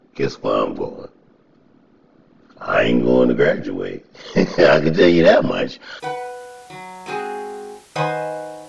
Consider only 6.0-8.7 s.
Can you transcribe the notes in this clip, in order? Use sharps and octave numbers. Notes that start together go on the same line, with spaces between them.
B4 F#5
F#3
G#3 C4 F#4 G#4
D#3 B4 C5 D#5 F#5 G#5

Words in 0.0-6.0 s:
Guess where I'm going? I ain't going to graduate. I can tell you that much.